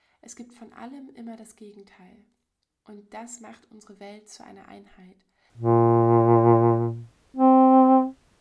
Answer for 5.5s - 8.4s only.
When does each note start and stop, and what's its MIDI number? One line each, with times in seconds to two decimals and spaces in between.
5.57 7.05 46
7.36 8.05 60